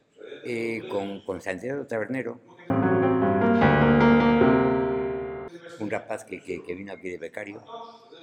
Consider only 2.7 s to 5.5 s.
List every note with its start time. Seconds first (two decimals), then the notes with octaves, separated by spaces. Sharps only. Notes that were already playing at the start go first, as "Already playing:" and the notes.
Already playing: A1 G2 C4
2.82 F#3
3.02 C4
3.22 G2
3.41 A#3
3.61 D2
3.81 A#3
4.00 A#3
4.20 A#3
4.41 C3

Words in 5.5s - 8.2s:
un rapaz que, que, vino aquí de becario,